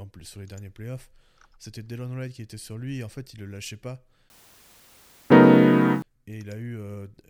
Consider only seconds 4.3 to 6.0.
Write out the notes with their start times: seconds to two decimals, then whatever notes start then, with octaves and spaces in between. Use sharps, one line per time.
5.30 C#3 F#3 A3 B3 D#4 A#4